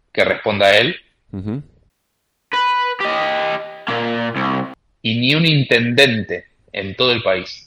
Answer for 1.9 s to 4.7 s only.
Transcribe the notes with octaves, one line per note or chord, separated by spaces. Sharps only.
B4
G4 D#5
A#2 A#3
C2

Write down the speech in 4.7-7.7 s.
y ni un intendente en todo el país.